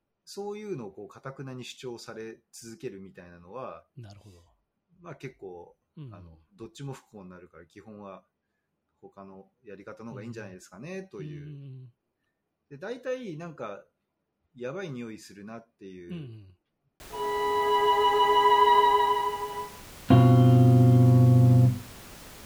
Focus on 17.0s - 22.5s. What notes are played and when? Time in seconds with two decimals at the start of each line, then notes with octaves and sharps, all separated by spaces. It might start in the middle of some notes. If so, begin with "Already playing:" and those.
17.14 G#4 B5
20.10 G2 B2 C4 F4